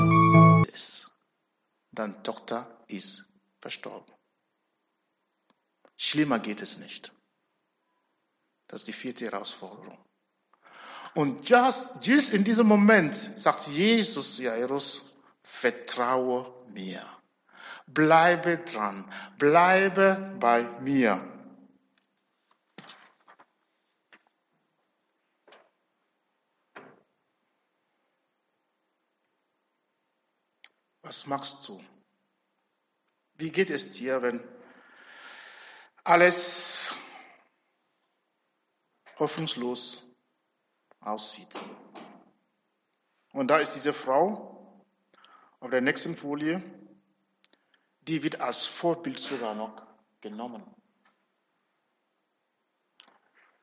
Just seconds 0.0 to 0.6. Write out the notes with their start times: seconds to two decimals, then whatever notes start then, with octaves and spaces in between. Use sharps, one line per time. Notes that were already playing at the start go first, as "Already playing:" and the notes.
Already playing: A2 E3 D6
0.11 C#6
0.33 A2 E3 C#6